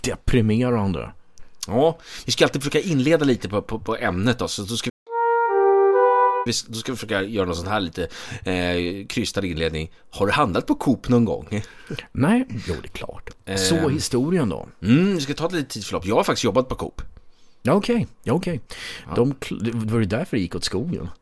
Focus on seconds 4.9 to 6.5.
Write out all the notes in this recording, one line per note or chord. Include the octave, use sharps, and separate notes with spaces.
A#4
G4
B4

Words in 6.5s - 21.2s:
vi, då ska vi försöka göra något sånt här lite eh, krystad inledning. Har du handlat på Coop någon gång? Nej, jo det är klart. Så Ehm. historien då? Mm, vi ska ta ett litet tidsförlopp. Jag har faktiskt jobbat på Coop. Ja, okej. Ja, okej. De, kl- det var det därför det gick åt skogen?